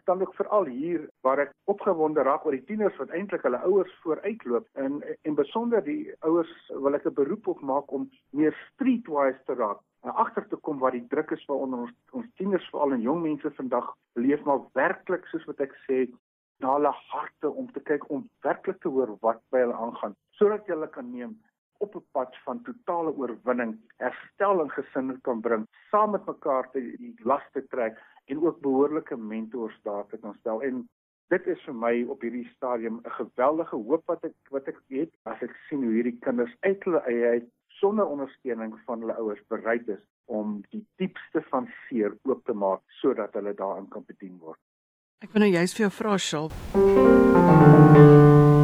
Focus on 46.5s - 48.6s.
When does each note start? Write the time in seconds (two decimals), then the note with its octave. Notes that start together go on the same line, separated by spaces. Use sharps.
46.74 G3
46.96 C4
47.05 A#3
47.35 F3
47.48 D#3
47.61 D3
47.73 D#3
47.95 D3